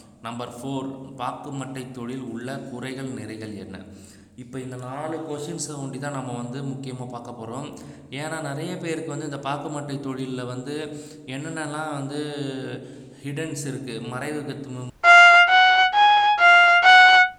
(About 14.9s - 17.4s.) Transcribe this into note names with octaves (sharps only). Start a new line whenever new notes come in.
F5
F#5
G#5
F5
F#5